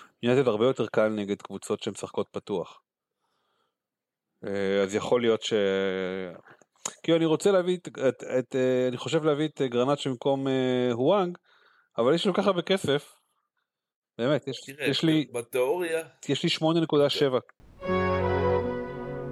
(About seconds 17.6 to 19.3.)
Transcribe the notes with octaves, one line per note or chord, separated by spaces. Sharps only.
F#2 C#3 F#3 C#5
B4
C#3 F#3 B3 B4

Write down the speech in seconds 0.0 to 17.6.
יונייטד הרבה יותר קל נגד קבוצות שמשחקות פתוח. אה, אז יכול להיות ש... כאילו אני רוצה להביא את, את, את אה, אני חושב להביא את גרנט במקום אה, הוואנג, אבל יש לו ככה בכסף, באמת, יש, תראה, יש לי, בתיאוריה, יש לי 8.7